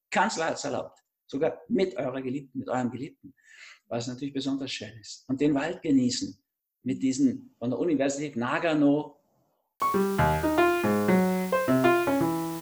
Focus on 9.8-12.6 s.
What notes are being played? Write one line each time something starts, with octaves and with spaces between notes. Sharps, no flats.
C#6
G3
D#2
D#4
F4
G#2
F#3
C5
C3
F4
C#4
E3